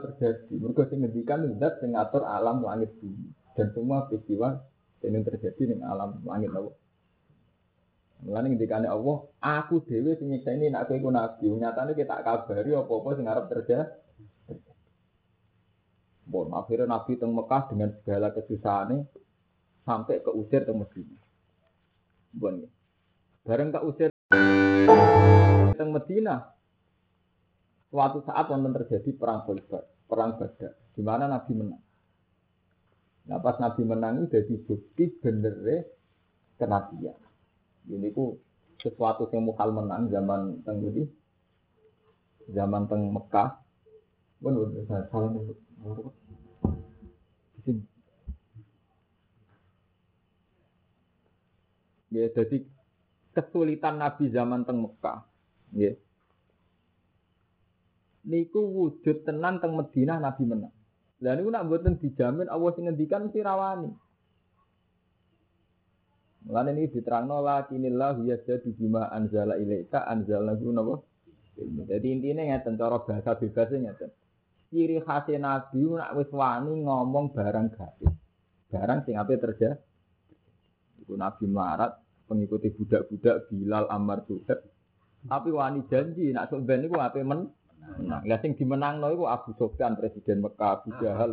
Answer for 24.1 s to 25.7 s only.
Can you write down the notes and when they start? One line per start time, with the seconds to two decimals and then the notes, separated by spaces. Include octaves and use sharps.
24.32 G2 F#6
24.87 G#2 E3 A4 F5 A5
25.15 G2